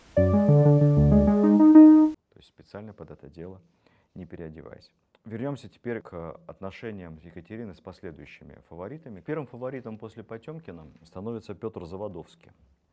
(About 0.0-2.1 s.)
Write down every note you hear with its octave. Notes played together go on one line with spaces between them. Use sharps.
F#2 D5
G#3
D3
D3
D3
D2
G#3
G#3
D#4
D#4
D#4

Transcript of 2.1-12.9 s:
То есть специально под это дело не переодеваясь. Вернемся теперь к отношениям Екатерины с последующими фаворитами. Первым фаворитом после Потемкина становится Петр Заводовский.